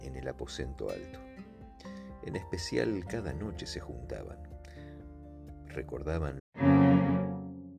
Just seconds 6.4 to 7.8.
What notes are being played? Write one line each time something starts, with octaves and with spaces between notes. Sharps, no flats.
F2 C#3 F#3 A#3